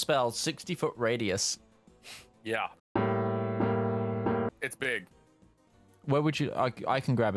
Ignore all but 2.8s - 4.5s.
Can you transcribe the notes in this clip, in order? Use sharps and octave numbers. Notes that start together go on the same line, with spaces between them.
A2 G3 A#3
A2 G3 A#3
A2 G3 A#3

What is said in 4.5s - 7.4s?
it's big. Where would you? I, I can grab